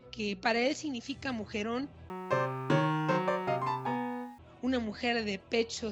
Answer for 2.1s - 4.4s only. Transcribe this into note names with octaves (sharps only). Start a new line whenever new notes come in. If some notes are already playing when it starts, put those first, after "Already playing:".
Already playing: F#3
C3 C5 D5
D#3 C#5
F#3 C5
C5 D5
C3 D#5 F5
C6
A5 B5
B3 G#5 A#5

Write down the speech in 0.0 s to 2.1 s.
que para él significa mujerón